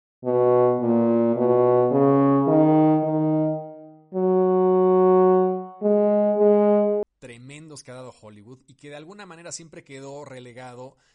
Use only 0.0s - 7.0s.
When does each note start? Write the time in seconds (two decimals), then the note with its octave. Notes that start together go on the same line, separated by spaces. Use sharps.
0.24 B2
0.81 A#2
1.36 B2
1.91 C#3
2.47 D#3
3.03 D#3
4.14 F#3
5.82 G#3
6.38 G#3